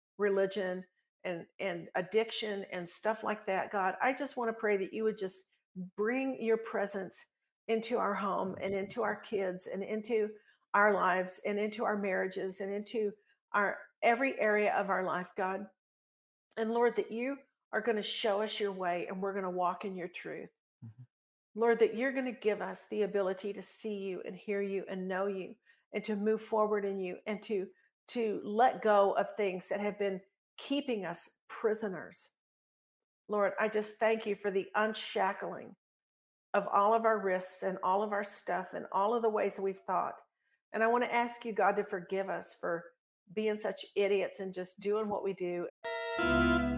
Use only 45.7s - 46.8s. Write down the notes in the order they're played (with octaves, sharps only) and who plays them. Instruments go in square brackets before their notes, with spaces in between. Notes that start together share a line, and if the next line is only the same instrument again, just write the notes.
[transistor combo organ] A#4 [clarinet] E5
[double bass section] C#2 B3 [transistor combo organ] E4 F4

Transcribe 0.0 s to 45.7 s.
religion and and addiction and stuff like that. God, I just want to pray that you would just bring your presence into our home and into our kids and into our lives and into our marriages and into our every area of our life, God. And Lord, that you are going to show us your way and we're going to walk in your truth. Mhm. Lord, that you're going to give us the ability to see you and hear you and know you and to move forward in you and to to let go of things that have been keeping us prisoners. Lord, I just thank you for the unshackling of all of our risks and all of our stuff and all of the ways that we've thought. And I want to ask you, God, to forgive us for being such idiots and just doing what we do.